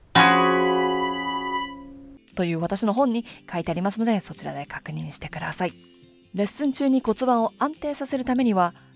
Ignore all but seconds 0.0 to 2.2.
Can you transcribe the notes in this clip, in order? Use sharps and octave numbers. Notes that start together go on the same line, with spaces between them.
F3 C#4 F4 F#4 G#4 B5